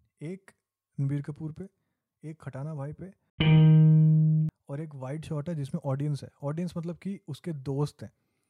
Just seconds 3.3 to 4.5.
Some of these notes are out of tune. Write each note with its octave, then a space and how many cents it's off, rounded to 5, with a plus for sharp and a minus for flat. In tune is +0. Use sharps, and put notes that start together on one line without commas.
D#3 +10